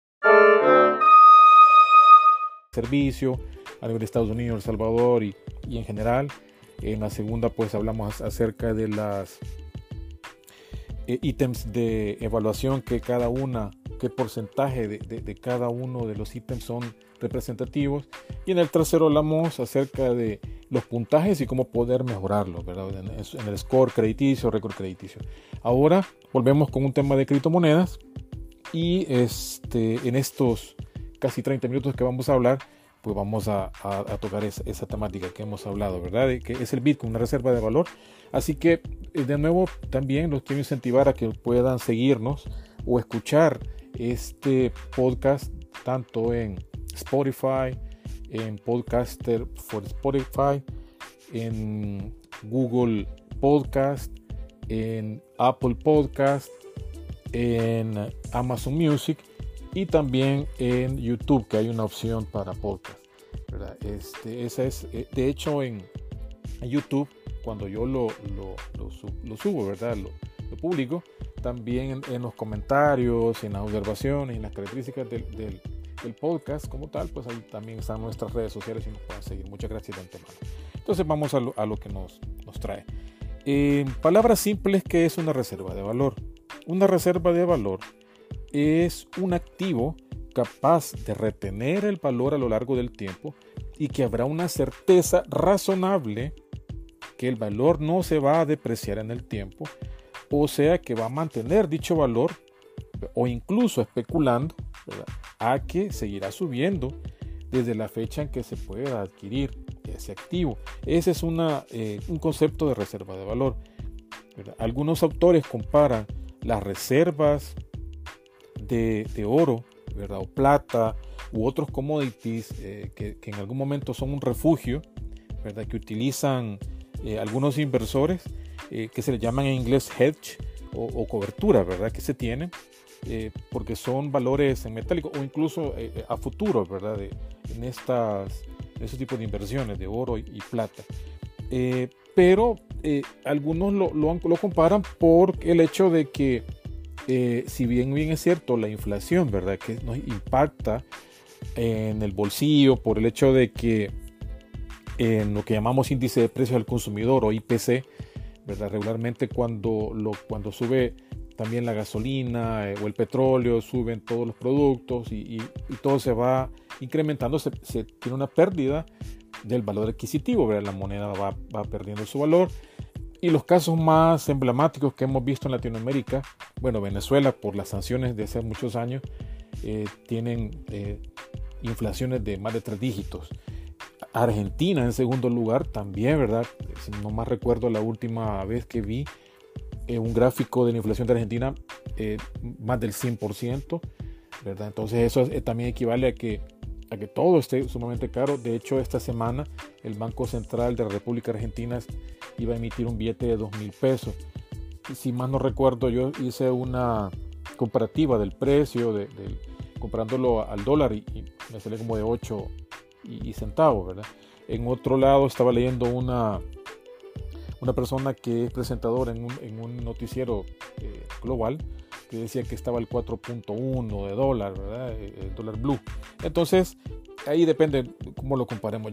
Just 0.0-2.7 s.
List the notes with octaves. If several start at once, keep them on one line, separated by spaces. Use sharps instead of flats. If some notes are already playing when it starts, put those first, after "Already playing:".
G#3 A3 A4 D5 F6
D2 C4
D#6